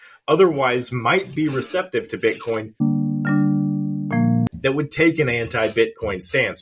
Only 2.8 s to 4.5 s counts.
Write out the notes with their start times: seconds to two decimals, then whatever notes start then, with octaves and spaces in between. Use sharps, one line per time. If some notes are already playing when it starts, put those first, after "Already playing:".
Already playing: D3 G3 A#3 D4
3.25 D3 G3 D4
4.11 A#2 F3 A#3